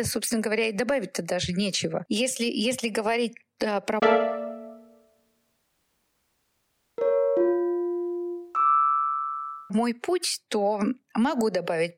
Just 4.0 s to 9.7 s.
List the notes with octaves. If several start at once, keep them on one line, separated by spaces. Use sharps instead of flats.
A#3 A4 D5 E5 F5
A#4 C#5
F4
D6 E6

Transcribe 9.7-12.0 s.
мой путь, то могу добавить